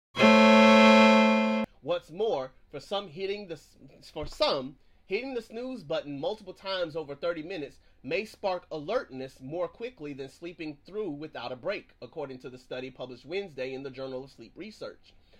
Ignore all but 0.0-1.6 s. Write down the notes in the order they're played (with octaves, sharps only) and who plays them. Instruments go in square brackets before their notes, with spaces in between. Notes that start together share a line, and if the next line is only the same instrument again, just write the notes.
[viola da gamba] A3 C5 C#5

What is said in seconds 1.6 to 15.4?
What's more, for some hitting the for some hitting the snooze button multiple times over 30 minutes may spark alertness more quickly than sleeping through without a break, according to the study published Wednesday in the Journal of Sleep Research.